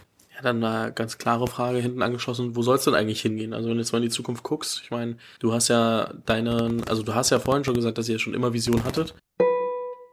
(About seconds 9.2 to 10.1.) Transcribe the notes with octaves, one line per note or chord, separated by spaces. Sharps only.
B4